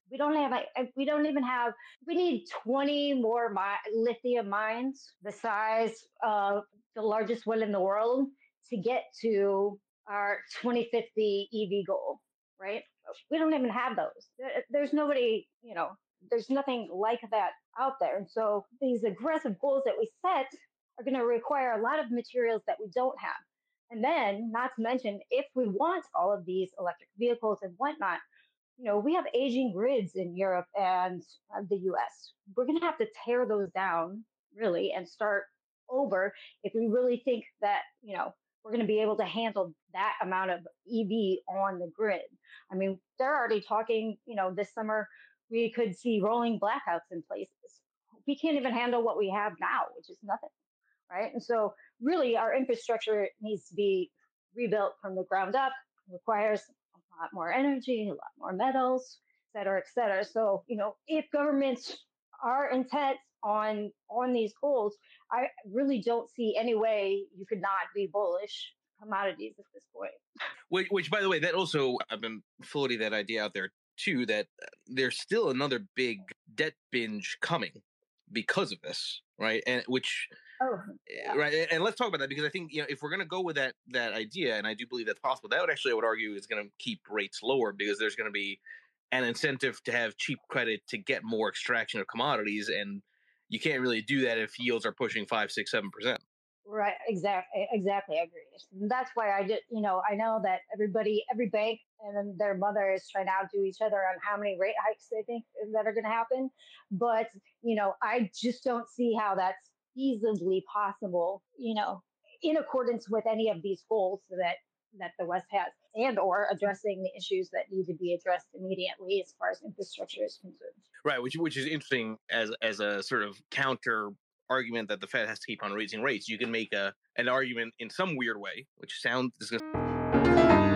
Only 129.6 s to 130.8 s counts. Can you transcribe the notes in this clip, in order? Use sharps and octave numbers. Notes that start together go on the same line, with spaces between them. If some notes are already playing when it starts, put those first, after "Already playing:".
Already playing: D#4
E1
D#2 C#3
F4
E4
G2 D#4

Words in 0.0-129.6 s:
We don't have. We don't even have. We need 20 more mi- lithium mines, the size of the largest one in the world, to get to our 2050 EV goal. Right? We don't even have those. There's nobody. You know, there's nothing like that out there. And so these aggressive goals that we set are going to require a lot of materials that we don't have. And then, not to mention, if we want all of these electric vehicles and whatnot, you know, we have aging grids in Europe and uh, the US. We're going to have to tear those down really and start over if we really think that, you know, we're going to be able to handle that amount of EV on the grid. I mean, they're already talking, you know, this summer we could see rolling blackouts in places. We can't even handle what we have now, which is nothing. Right. And so, really, our infrastructure needs to be rebuilt from the ground up, requires a lot more energy, a lot more metals, et cetera, et cetera. So, you know, if governments are intent on on these goals, I really don't see any way you could not be bullish commodities at this point. Which, which by the way, that also I've been floating that idea out there too that uh, there's still another big debt binge coming because of this, right? And which, Oh, yeah. right? And let's talk about that because I think you know if we're going to go with that that idea, and I do believe that's possible, that would actually I would argue is going to keep rates lower because there's going to be an incentive to have cheap credit to get more extraction of commodities, and you can't really do that if yields are pushing five, six, seven percent. Right, exactly, exactly. I agree. That's why I just, you know, I know that everybody, every bank and their mother is trying to outdo each other on how many rate hikes they think that are going to happen. But, you know, I just don't see how that's feasibly possible, you know, in accordance with any of these goals that that the West has, and or addressing the issues that need to be addressed immediately as far as infrastructure is concerned. Right, which which is interesting as as a sort of counter argument that the Fed has to keep on raising rates. You can make a an argument in some weird way, which sounds this is gonna